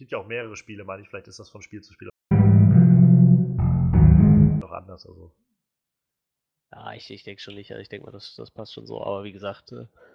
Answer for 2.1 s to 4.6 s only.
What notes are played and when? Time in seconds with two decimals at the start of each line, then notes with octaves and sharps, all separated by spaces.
2.31 G#2 E3 G3
2.71 C3 F3 F#3
3.59 F1
3.93 G#1 D2 D#3 F#3
4.16 D1 G1 D#3 G#3